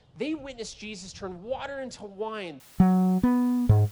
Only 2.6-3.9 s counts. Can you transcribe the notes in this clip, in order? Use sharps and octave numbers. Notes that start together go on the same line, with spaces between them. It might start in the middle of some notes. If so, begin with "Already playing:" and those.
F#3
B3
G#2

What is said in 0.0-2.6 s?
They witnessed Jesus turn water into wine.